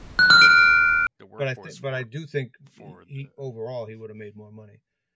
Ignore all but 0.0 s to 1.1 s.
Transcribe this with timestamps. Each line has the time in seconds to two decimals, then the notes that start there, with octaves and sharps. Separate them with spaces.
0.19 F#6
0.30 F6
0.41 D7